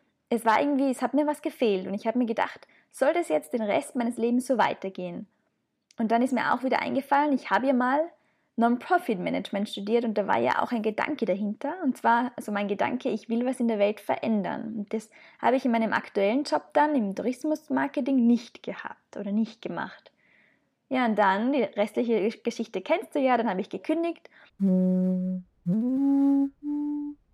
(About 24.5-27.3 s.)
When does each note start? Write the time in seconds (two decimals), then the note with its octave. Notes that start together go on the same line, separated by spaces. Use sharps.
24.60 G3
24.68 F#3
25.66 F3
25.73 A3
25.82 B3
25.89 C4
25.98 C#4
26.63 D4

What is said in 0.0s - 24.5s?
es war irgendwie, es hat mir was gefehlt und ich habe mir gedacht, soll das jetzt den Rest meines Lebens so weitergehen? Und dann ist mir auch wieder eingefallen, ich habe ja mal Non-Profit-Management studiert und da war ja auch ein Gedanke dahinter. Und zwar, also mein Gedanke, ich will was in der Welt verändern. Und das habe ich in meinem aktuellen Job dann im Tourismus-Marketing nicht gehabt oder nicht gemacht. Ja, und dann, die restliche Geschichte kennst du ja, dann habe ich gekündigt